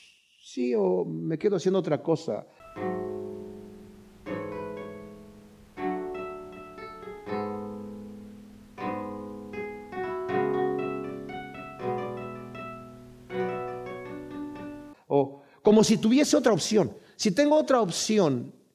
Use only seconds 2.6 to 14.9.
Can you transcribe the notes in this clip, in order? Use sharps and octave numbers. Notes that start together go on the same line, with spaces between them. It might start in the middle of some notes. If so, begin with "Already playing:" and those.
Already playing: E5
G#2 F#3 A3
G#2 E3 A3 C#5
B4
C#5
D3 F#3 A3 F#5
E5
E5
A4
G#4
G#2 G#3 B3 A4
G#2 G#3 B3 D5
G#4
F#4
E4
C#3 G#3 B3 F#4
F#4
E5
D5
F#5
E5
B2 G#3 B3 D5
D5
E5
D5
E5
B2 F#3 B3 F#5
D5
E5
D5
C#5
D4
D4
D4